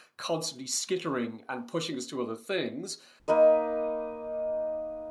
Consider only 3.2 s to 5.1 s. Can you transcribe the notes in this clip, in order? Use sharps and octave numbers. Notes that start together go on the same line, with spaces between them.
A#3 D#4 B4 D#5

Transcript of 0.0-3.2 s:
constantly skittering and pushing us to other things,